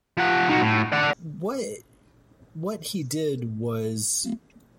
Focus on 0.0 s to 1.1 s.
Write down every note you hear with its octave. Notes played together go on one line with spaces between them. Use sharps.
F3 F#5
D#4 F#4
A2
D5 F#5